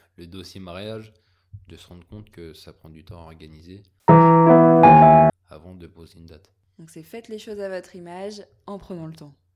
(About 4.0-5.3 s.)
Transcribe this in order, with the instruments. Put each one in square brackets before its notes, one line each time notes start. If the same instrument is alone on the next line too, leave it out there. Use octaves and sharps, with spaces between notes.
[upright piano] E3 [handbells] A#5
[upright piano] B3 E4
[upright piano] D#2 [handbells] G#5
[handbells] E5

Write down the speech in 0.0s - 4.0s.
le, dossier mariage, de se rendre compte que ça prend du temps à organiser